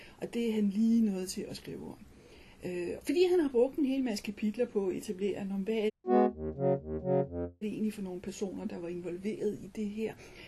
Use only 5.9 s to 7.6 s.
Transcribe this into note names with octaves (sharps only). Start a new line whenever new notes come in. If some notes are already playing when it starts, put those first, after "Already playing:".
G#3 B3 F#4
D#2
C#3 F#3
D#2
C#3 F#3
F2